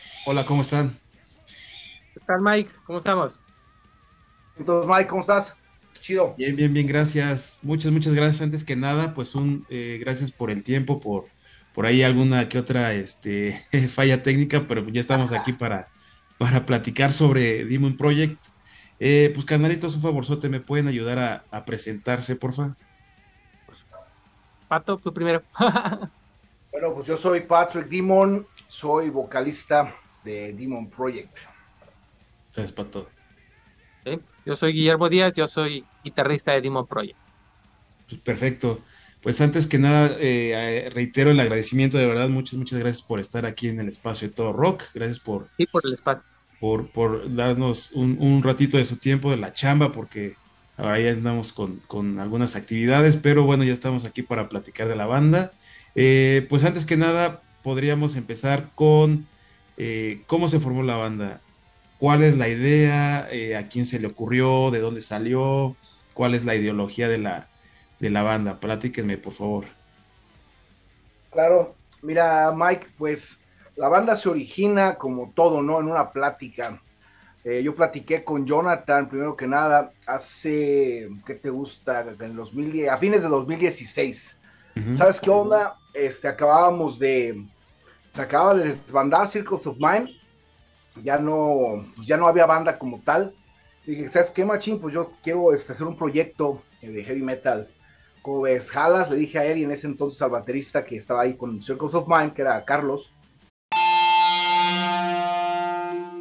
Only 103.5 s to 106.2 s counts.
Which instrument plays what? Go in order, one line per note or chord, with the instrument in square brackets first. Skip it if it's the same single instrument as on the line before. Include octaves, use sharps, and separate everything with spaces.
[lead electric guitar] F4 A5